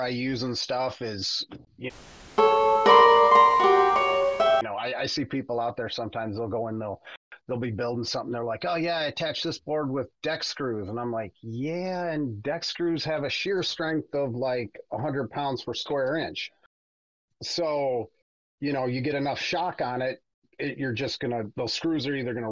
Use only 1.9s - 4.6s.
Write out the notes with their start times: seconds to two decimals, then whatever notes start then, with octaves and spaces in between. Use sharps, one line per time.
2.38 A4 C#5
2.86 A#4 D5 B5 C6
3.31 A#5 C6
3.60 F#4 G4
3.96 C#5
4.40 E5 G5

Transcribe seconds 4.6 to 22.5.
know, I, I see people out there sometimes they'll go and they'll they'll be building something. They're like, oh yeah, I attached this board with deck screws, and I'm like, yeah, and deck screws have a shear strength of like 100 pounds per square inch. So, you know, you get enough shock on it, it you're just gonna those screws are either gonna